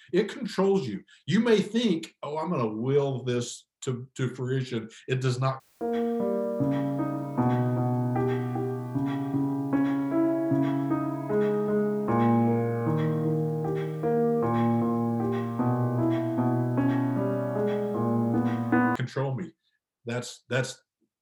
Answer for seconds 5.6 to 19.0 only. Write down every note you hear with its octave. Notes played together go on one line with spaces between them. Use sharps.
A#3
G3
C#3
D#4
B2
B2
G4
G4
C#3
C#3
C#4
E4
C#3
D#4
G#3
G#3
A#2
A#3
D#3
D#3
G4
A#3
A#2
A#2
G4
B2
E4
B2
C#4
G3
G#3
A#2
B3
B3